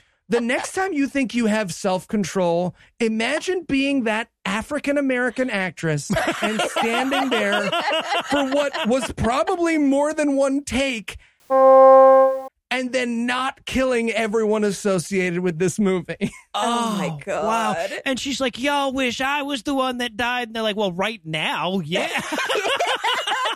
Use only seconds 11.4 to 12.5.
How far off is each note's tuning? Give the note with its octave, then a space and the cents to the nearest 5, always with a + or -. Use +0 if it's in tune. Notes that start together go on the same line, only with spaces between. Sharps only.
C4 +25